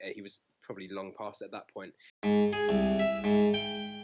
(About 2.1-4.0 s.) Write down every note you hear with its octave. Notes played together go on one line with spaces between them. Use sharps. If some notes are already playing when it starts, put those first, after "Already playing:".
G#2
G#4
C2
E5
G#2
G5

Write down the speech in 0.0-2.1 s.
he, he was probably long past at that point.